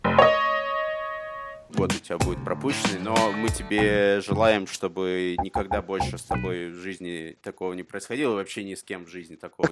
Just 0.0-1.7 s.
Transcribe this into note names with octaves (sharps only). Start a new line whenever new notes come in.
F1
C#5 D#5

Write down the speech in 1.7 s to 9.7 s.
год у тебя будет пропущенный, но мы тебе желаем, чтобы никогда больше с тобой в жизни такого не происходило, вообще ни с кем в жизни такого